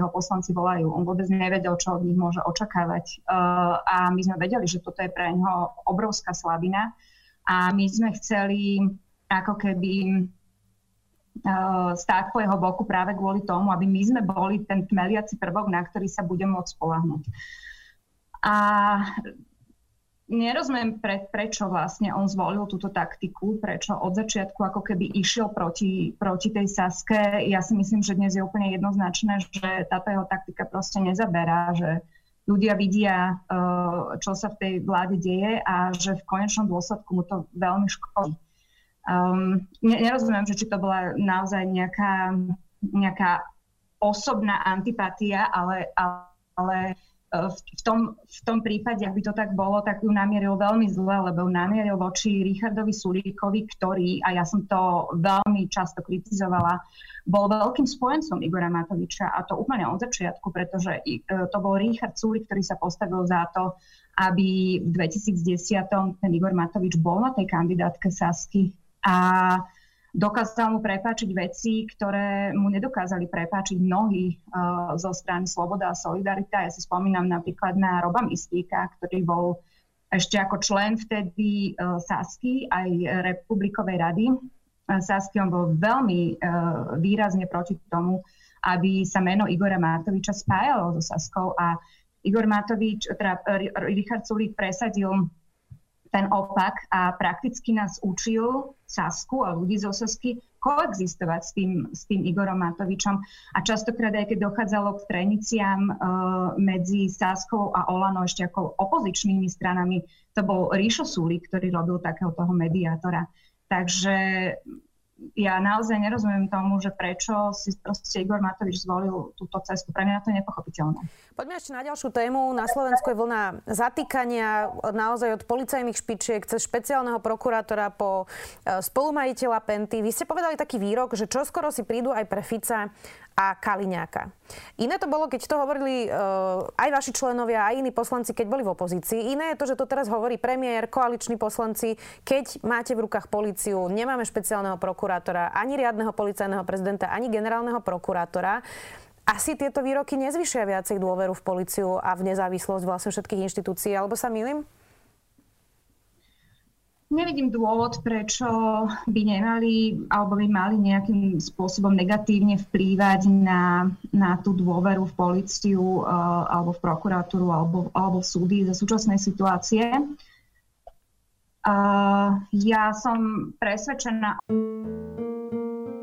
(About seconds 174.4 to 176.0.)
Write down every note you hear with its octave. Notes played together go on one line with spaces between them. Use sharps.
A3
E2
A#3
A#3
C4